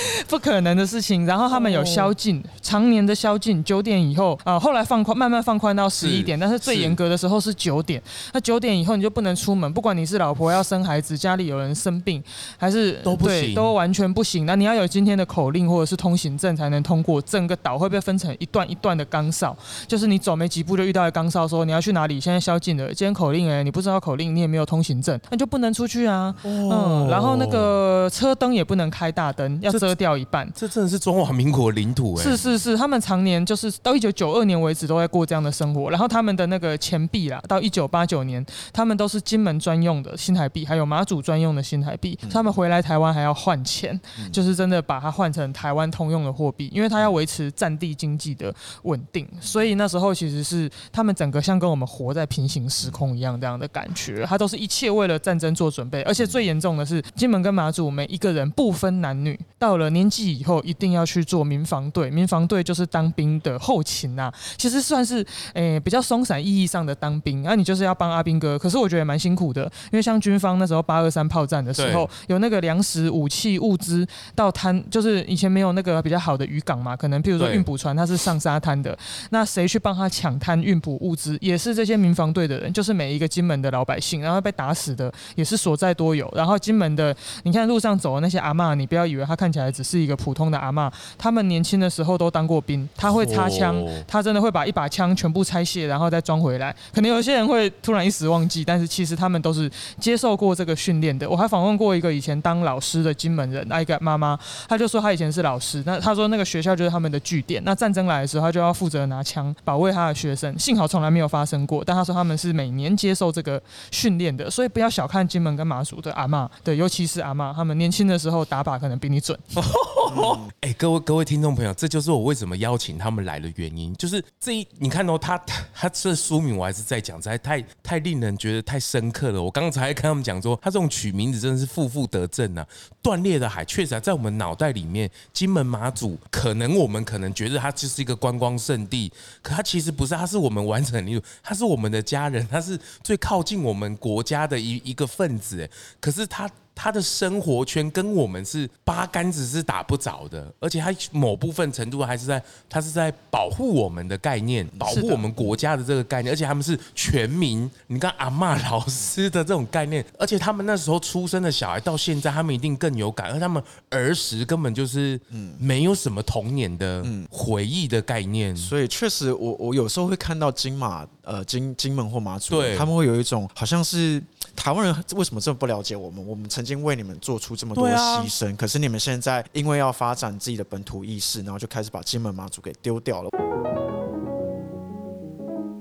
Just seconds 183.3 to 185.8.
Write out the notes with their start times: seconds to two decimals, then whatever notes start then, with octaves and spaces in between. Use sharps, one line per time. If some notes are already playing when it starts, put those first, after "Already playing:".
183.33 F#4
183.38 E2 G#4
183.51 A#4
183.55 B2
183.65 D#5
183.72 E2 C#5
183.88 G#3 C#5
184.01 B4
184.06 E2
184.13 D#4
184.22 B2 C#4
184.39 F#2
184.56 D#3
184.72 F#2
184.89 G#3
185.05 F#2
185.22 D#3
185.39 G#3 C#4
185.48 E4
185.56 G#3 D#4